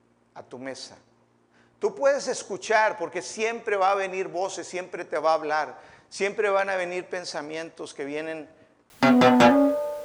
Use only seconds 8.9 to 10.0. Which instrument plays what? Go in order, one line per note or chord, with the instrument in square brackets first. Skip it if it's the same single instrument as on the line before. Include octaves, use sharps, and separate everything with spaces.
[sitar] C3 [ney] B3
[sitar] B2
A#2
[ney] C#4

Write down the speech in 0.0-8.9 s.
a tu mesa. Tú puedes escuchar porque siempre va a venir voces, siempre te va a hablar, siempre van a venir pensamientos que vienen.